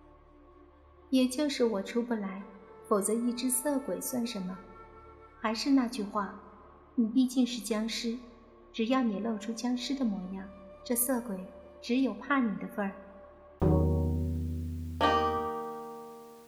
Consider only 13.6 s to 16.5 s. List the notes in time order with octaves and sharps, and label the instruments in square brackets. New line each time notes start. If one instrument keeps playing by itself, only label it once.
[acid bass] E2 [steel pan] D#3 F#3
[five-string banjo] A#3 D#4 G4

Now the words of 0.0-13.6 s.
也就是我出不来，否则一只色鬼算什么？还是那句话，你毕竟是僵尸。只要你露出僵尸的模样，这色鬼只有怕你的份儿。”